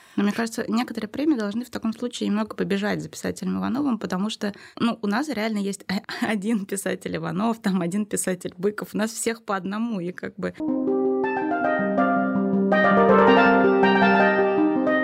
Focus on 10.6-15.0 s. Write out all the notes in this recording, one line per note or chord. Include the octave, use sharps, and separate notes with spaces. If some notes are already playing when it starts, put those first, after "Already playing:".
Already playing: D#4
C4
G4
G4
G4 A5
G5
D#4
F5
C4 D#5 G5
G3
C4 D5 F5
G3
G3
G3
G3 D#5 G5
D5 F5
G3
A#4 D5
G3 A4 C5
A#4 D5
C4 G5 A#5
F5 A5
G3
G4
G3 G5 A#5
G5
G3 F5 A5
A5
G4 D#5 G5
G4
D#4
C4
D#5